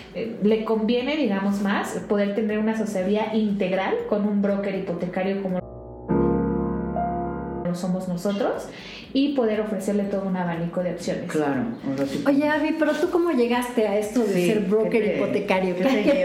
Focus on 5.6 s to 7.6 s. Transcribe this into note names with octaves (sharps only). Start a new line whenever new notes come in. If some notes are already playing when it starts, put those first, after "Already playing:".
Already playing: B1 A#2
C#2 C#3 F3 A#3
F5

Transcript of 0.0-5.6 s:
eh, le conviene, digamos más, poder tener una asesoría integral con un broker hipotecario como